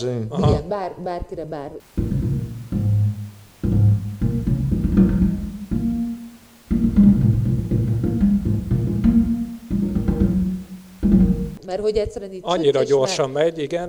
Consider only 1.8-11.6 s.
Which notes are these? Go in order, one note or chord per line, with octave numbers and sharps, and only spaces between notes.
D#3
C#3
A#2
G#2
F#2
G#2
A#2
C#3
D#3
D#3
G#3
F#3
F#3
G#3
A#3
A#3
D#3
G#3
C#3
A#2
A#2
G#2
A#2
G#2
A#2
A#2
A#3
G#3
G#2
A#2
G#3
A#3
A#3
G#3
F#3
D#3
D#3
F#3
G#3
F#3
D#3